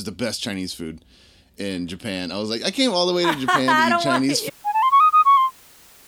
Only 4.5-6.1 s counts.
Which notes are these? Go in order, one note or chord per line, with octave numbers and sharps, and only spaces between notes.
G#5
A5
C6
C#6
D#6
D#6
C#6
C6